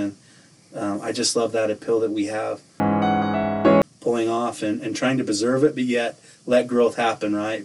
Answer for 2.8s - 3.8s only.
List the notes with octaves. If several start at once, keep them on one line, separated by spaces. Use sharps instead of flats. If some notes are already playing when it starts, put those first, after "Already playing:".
Already playing: G#2 E3 G#3 C#4
F#5
F#5
E5
E3 G#3 C#4 C#5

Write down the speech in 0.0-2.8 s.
And um, i just love that appeal that we have